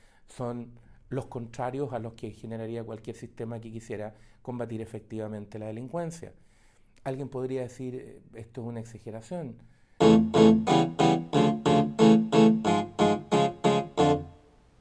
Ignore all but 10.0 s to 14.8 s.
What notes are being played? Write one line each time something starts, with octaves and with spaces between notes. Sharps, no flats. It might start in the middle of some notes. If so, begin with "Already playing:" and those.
F2 C#3 E3 A3
F2 C#3 E3 A3
C#3 E3 G3 B3
C#3 E3 G3 B3
D2 C#3 F3
D2 C#3 F3
C#3 E3 A3
C#3 E3 A3
G#2 F3 G#3
G#2 F3 G#3
C#3 F3 G#3
C#3 F3 G#3
F2 D3 F3